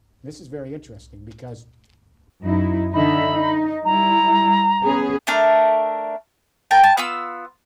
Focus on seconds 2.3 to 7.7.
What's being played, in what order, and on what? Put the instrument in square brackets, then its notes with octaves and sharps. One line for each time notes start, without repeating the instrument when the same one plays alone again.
[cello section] F#2 D#4 E4
[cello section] D3 D#4 E5 [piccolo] B5
[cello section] D#4
[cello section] G3 E4 [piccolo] A#5
[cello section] B3 C#4 G#4
[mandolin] A3 D4 A#4
A#4 G5 A5
A5
B3 F4 E6